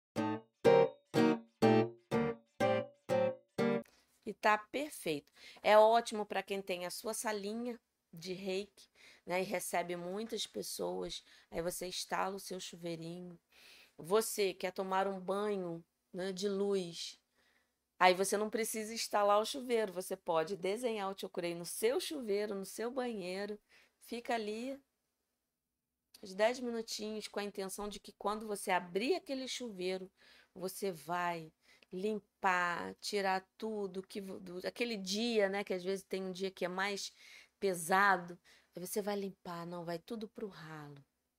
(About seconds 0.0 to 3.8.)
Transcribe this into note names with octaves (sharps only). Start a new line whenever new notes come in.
A2 A3 D#4
D3 F#3 C4 G4 A#4
D#3 F#3 A#3 D#4 F#4
A#2 A3 D#4 G4
D#2 D3 G3 A#3
A2 G3 C4 G4 D5
A2 F#3 C4
D3 G3 A#3